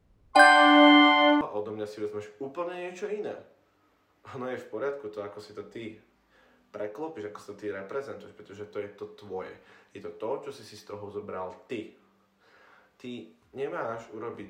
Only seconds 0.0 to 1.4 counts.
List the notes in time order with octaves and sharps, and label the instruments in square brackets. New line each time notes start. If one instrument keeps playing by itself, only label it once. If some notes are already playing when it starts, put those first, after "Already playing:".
[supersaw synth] D4 [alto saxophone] F#5 [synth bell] G5 G6 [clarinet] C6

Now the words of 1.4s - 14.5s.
a odo mňa si vezmeš úplne niečo iné. Ono je v poriadku to, ako si to ty preklopíš, ako sa ty reprezentuješ, pretože to je to tvoje. Je to to, čo si si z toho zobral ty. Ty nemáš urobiť